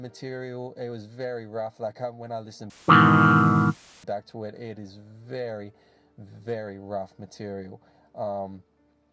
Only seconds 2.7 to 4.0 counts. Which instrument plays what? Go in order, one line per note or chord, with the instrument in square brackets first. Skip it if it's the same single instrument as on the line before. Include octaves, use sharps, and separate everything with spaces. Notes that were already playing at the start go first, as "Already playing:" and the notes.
[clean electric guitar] G#2 B2 D#3 E3